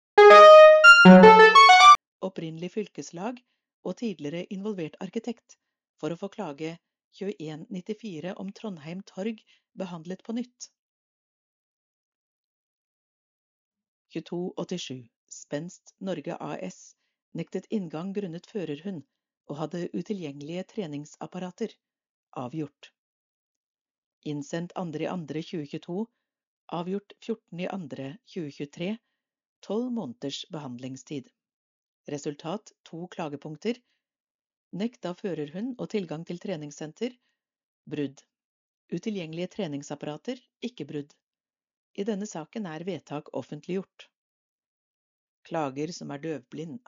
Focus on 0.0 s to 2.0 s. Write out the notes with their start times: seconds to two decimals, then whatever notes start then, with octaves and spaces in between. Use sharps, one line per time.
0.18 G#4
0.30 D#5
0.84 F6
1.05 F#3
1.23 A4
1.39 A4
1.55 C#6
1.69 F#5
1.80 D6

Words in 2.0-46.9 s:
opprinnelig fylkeslag og tidligere involvert arkitekt, for å få klage 2194 om Trondheim torg behandlet på nytt. 2287 Spenst Norge AS nektet inngang grunnet førerhund og hadde utilgjengelige treningsapparater. Avgjort. Innsendt 2.2.2022. Avgjort 14.2.2023. Tolv måneders behandlingstid. Resultat to klagepunkter. Nekt av førerhund og tilgang til treningssenter. Brudd. Utilgjengelige treningsapparater. Ikke brudd. I denne saken er vedtak offentliggjort. Klager som er døvblind,